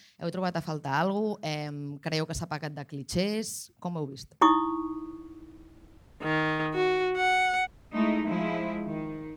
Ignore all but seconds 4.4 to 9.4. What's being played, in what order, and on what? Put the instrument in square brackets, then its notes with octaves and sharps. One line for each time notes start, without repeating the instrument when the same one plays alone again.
[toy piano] D#4 E4 C#6 D#6
[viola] D#3
F#4
F#5
[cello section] G#3 A3 D#4 E4
F3 G#3 E4
D#3